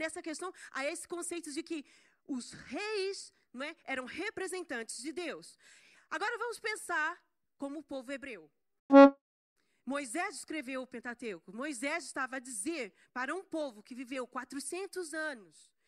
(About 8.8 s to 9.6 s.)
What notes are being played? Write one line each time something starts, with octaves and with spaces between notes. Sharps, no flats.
C#4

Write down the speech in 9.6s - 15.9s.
Moisés escreveu o Pentateuco. Moisés estava a dizer para um povo que viveu 400 anos